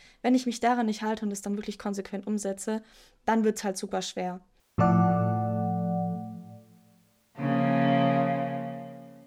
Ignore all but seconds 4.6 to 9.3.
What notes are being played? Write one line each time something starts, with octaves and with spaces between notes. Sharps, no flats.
A2 F3 A3 A4 D5 F#5
C#3 F3 A#3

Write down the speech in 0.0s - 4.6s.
wenn ich mich daran nicht halte und es dann wirklich konsequent umsetze, dann wird es halt super schwer.